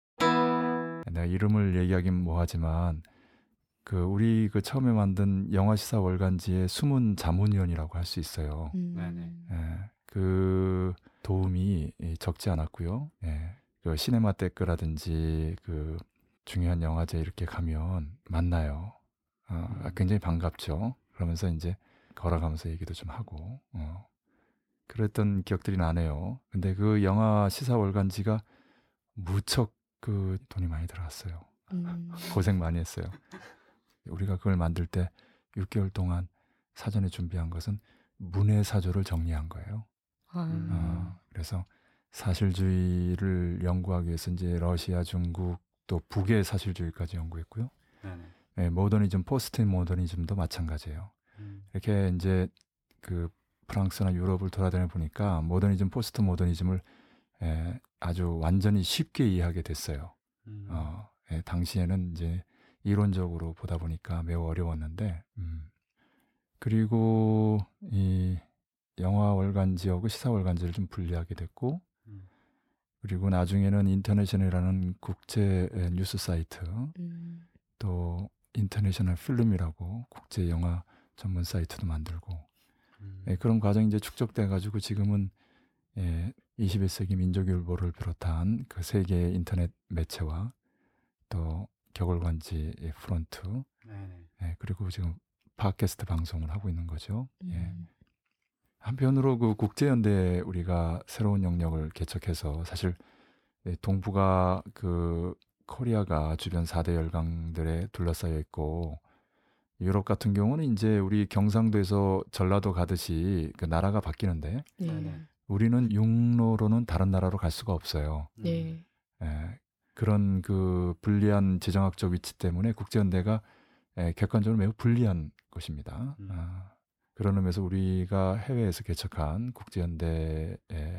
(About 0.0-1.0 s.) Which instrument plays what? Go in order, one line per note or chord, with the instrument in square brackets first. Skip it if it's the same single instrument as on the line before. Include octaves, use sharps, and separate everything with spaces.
[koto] E3 E4 [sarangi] B3